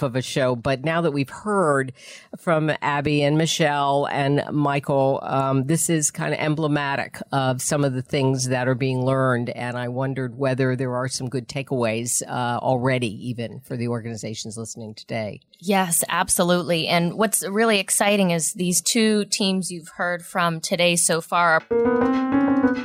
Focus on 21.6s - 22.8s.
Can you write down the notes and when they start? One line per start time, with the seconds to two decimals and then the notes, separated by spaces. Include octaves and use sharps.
21.71 A#3
21.85 B3
22.01 C4
22.32 C#4
22.48 C4
22.63 B3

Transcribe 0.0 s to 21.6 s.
of a show, but now that we've heard from Abby and Michelle and Michael, um, this is kind of emblematic of some of the things that are being learned, and I wondered whether there are some good takeaways uh, already, even for the organizations listening today. Yes, absolutely. And what's really exciting is these two teams you've heard from today so far are